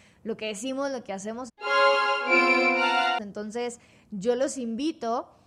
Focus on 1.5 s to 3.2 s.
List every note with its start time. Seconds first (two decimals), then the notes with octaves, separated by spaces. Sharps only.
1.64 G#4 C#5 C6 F6
2.27 B3 C4 F4 C5 E6 D7
2.79 F5 F#5 A5 A#5 F6 F#6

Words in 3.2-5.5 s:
Entonces, yo los invito